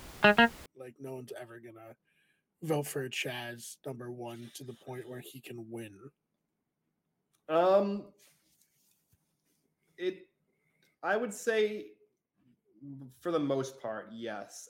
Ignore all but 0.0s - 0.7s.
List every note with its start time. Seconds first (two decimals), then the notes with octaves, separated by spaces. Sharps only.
0.24 G#3
0.38 A#3